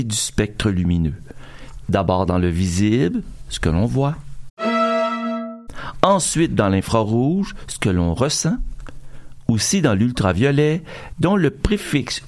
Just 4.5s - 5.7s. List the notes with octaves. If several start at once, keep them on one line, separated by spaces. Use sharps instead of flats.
A#3 E5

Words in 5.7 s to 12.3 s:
ensuite dans l'infrarouge, ce que l'on ressent, aussi dans l'ultraviolet, dont le préfixe